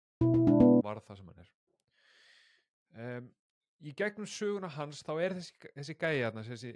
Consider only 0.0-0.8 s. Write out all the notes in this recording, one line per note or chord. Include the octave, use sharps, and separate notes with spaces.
B2 E4
E4
G#3 D4
B3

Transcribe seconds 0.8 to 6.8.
var það sem hann er. Um, í gegnum söguna hans þá er þessi, þessi gæja þessi,